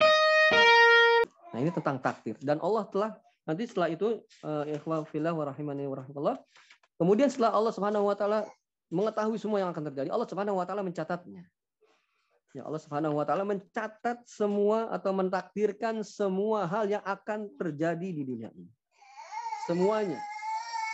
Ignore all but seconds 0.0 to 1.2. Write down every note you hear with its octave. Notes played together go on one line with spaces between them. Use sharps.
D#5
A#4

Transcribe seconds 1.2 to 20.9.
Nah, ini tentang takdir dan Allah telah nanti setelah itu eh, ikhwan fillah wa rahimani wa. Kemudian setelah Allah Subhanahu wa taala mengetahui semua yang akan terjadi, Allah Subhanahu wa taala mencatatnya. Ya Allah Subhanahu wa taala mencatat semua atau mentakdirkan semua hal yang akan terjadi di dunia ini. Semuanya.